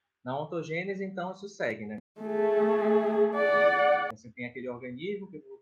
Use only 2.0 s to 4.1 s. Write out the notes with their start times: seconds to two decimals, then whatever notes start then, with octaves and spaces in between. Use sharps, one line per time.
2.21 A3 G#4
3.35 D5 F#5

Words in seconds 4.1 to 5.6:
Você tem aquele organismo que